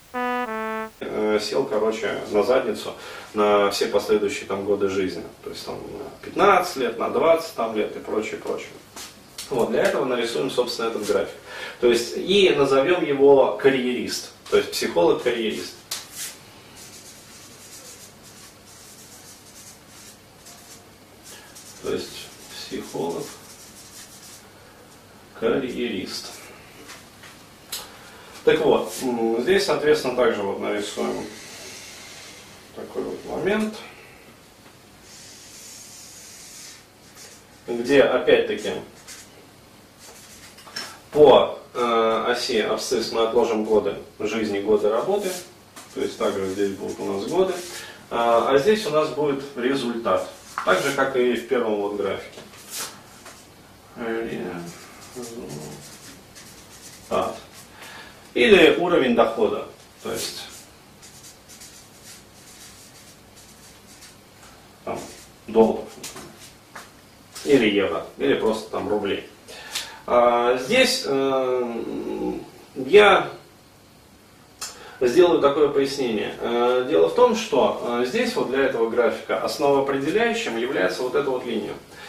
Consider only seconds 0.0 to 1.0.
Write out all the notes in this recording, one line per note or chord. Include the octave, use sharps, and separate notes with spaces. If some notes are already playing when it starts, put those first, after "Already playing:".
B3
A3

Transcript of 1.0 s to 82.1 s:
э, сел, короче, на задницу на все последующие там годы жизни. То есть там на 15 лет, на 20 там, лет и прочее, прочее. Вот, для этого нарисуем, собственно, этот график. То есть, и назовем его карьерист, то есть психолог-карьерист. То есть психолог, карьерист. Так вот, здесь, соответственно, также вот нарисуем такой вот момент, где, опять-таки, по э, оси абсцисс мы отложим годы жизни, годы работы, то есть также здесь будут у нас годы, а, а здесь у нас будет результат, так же, как и в первом вот графике. Результат или уровень дохода. То есть там, долларов или евро, или просто там рублей. А, здесь э, я сделаю такое пояснение. Э, дело в том, что э, здесь вот для этого графика основоопределяющим является вот эта вот линия.